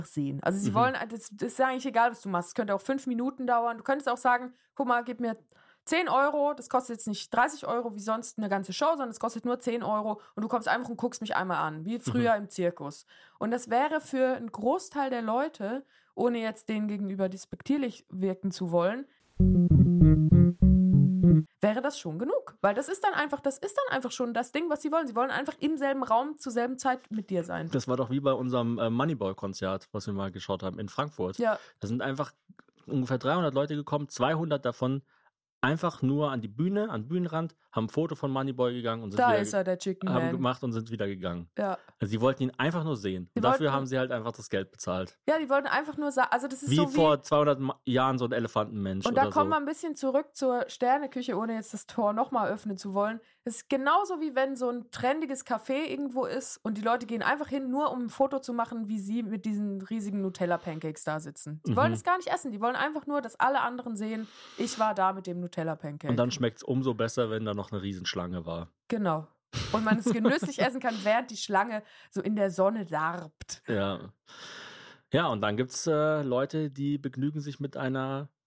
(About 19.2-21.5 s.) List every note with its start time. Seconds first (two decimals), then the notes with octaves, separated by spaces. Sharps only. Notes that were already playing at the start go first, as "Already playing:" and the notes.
19.40 F#1 F#3
19.55 F3
19.70 F2 D#3
19.75 C3 F#3
19.86 F3
20.01 F#1 D#3
20.16 D#3
20.31 F#2 C#3 F3
20.62 C#2 F#3
20.93 C#3
21.23 F3
21.30 D#3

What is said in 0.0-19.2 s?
sehen. Also sie Mhm. wollen, das, das ist eigentlich egal, was du machst. Es könnte auch fünf Minuten dauern. Du könntest auch sagen, guck mal, gib mir 10 Euro, das kostet jetzt nicht 30 Euro wie sonst eine ganze Show, sondern es kostet nur 10 Euro und du kommst einfach und guckst mich einmal an, wie früher im Zirkus. Und das wäre für einen Großteil der Leute, ohne jetzt denen gegenüber despektierlich wirken zu wollen,